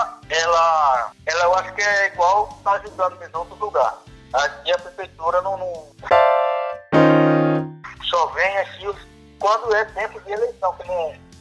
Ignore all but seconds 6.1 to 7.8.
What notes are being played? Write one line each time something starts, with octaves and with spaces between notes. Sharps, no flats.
C5 D5 E5 F5 A5
D#3 C#4 D#4 F4 C5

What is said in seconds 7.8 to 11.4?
só vem aqui quando é tempo de eleição, que não